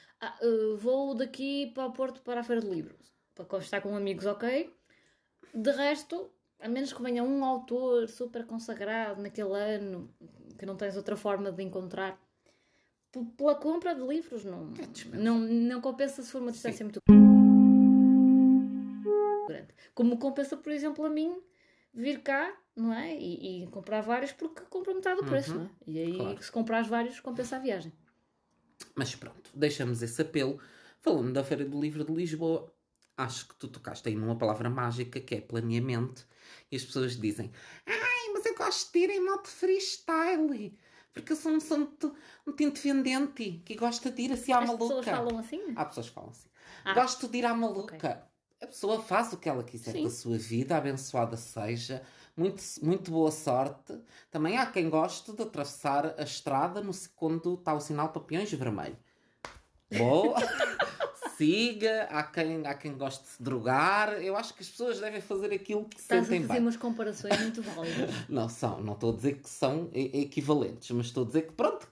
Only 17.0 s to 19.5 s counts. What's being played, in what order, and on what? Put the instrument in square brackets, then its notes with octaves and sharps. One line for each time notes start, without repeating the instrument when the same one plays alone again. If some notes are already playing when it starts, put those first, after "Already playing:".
[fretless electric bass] G#3 [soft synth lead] C4
[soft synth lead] G#4